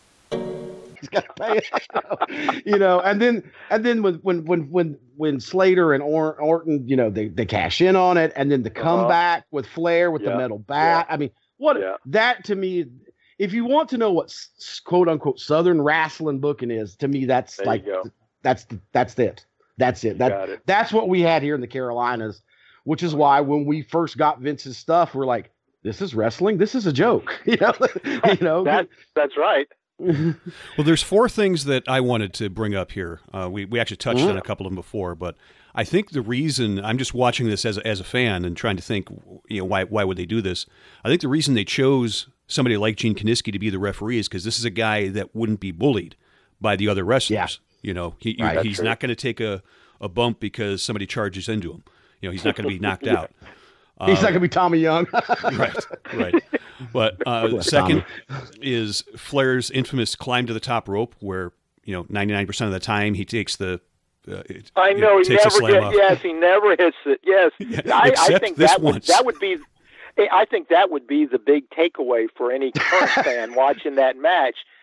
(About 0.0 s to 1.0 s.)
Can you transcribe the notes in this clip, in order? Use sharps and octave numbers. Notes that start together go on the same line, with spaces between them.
D3 F#3 A#3